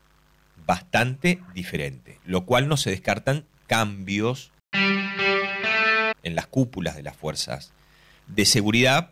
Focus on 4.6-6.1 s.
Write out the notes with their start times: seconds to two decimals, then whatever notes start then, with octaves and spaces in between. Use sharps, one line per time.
4.75 G3
5.19 G3
5.63 A3